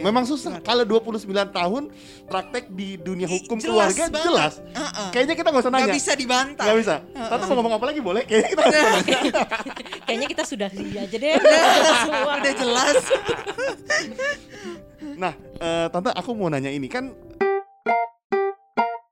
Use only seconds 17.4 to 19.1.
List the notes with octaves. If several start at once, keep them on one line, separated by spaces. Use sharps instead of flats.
G4
A#4 F5 A#5
G4
A#4 F5 A#5